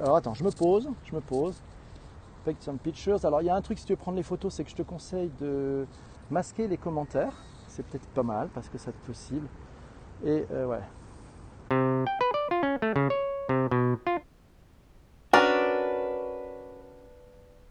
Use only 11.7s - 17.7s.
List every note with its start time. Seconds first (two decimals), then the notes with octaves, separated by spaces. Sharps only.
11.71 C3
12.07 G5
12.21 B4
12.34 D5
12.51 F4
12.63 C#4
12.82 A3
12.96 C#3
13.10 C#5
13.49 C3
13.71 B2
14.07 F4
15.33 C#4 D4 F#4 A#4 B4 D5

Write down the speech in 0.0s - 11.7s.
Alors attends, je me pose, je me pose. Some pictures. Alors il y a un truc si tu veux prendre les photos, c'est que je te conseille de masquer les commentaires. C'est peut-être pas mal parce que c'est possible. Et euh, ouais.